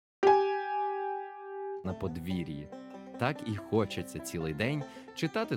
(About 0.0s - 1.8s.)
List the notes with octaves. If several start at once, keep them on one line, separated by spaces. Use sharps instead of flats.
G4 G#5